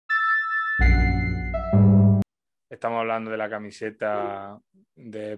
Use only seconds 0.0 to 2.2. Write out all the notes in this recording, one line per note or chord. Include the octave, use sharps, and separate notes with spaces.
E6 A6
A#1 F#2 F#5 C7
E5
G#2 G3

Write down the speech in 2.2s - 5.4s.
estamos hablando de la camiseta de,